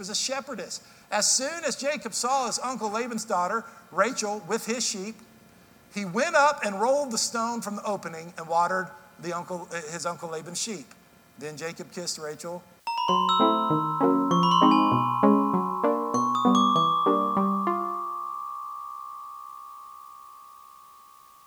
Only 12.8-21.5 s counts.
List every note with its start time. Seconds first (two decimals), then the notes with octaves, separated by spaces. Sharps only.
12.87 A#5
12.98 B5
13.08 F#3 C6
13.29 E6
13.40 A3 C4 E4
13.70 D#3
14.01 F#3 A#3 C#4
14.31 F3 C#6
14.43 B5
14.51 C6
14.61 G#3 C4 D#4
14.71 G#5
14.92 B2
15.23 G#3 C#4
15.53 F#3
15.83 A#3 D4
16.14 B2 C#6
16.35 D#6
16.45 G3 B3
16.55 D6
16.75 E3 D6
17.06 G3 A#3 D4
17.37 G3
17.67 F4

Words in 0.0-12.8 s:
was a shepherdess. As soon as Jacob saw his uncle Laban's daughter, Rachel, with his sheep, he went up and rolled the stone from the opening and watered the uncle, uh, his uncle Laban's sheep. Then Jacob kissed Rachel